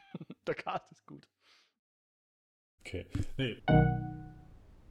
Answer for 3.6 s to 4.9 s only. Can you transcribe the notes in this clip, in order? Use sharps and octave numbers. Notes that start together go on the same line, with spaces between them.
B1 D#3 F#5